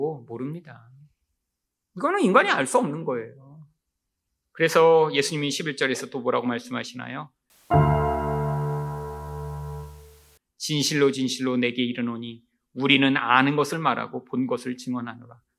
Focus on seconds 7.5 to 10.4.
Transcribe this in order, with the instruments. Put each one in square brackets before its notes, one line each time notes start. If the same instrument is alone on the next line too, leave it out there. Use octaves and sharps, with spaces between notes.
[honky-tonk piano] D2 E5 F5 C6